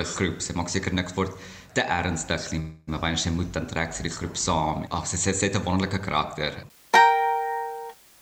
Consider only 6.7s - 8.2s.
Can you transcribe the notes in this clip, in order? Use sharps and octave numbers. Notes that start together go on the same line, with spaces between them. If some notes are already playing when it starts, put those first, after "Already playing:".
A#4 G5 A#5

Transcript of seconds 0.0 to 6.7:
groep. Sy maak seker niks word te ernstig nie, maar wanneer sy moet dan trek sy die groep saam. Ag, sy sê sy het 'n wonderlike karakter